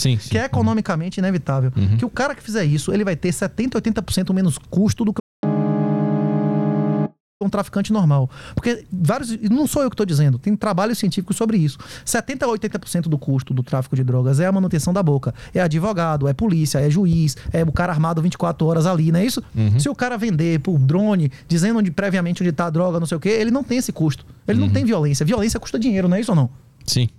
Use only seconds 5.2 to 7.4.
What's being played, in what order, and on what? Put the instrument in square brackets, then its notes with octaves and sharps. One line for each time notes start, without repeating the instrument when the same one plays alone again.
[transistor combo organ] D3 D#3 G#3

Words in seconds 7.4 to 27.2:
um traficante normal. Porque vários. Não sou eu que estou dizendo, tem trabalhos científicos sobre isso. 70% a 80% do custo do tráfico de drogas é a manutenção da boca. É advogado, é polícia, é juiz, é o cara armado 24 horas ali, não é isso? Se o cara vender por drone, dizendo onde, previamente onde está a droga, não sei o quê, ele não tem esse custo. Ele não tem violência. Violência custa dinheiro, não é isso ou não? Sim.